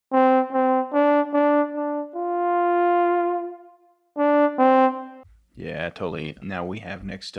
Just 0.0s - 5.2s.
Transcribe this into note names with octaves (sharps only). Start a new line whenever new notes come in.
C4
C4
D4
D4
D4
F4
D4
C4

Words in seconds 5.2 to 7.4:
Yeah, totally. Now we have next